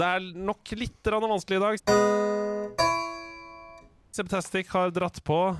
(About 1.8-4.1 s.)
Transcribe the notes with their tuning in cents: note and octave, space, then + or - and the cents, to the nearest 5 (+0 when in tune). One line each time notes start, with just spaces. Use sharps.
G#3 +0 B3 +0
E4 +20 C#5 +5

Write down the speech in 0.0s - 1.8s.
Det er nok litt vanskelig i dag.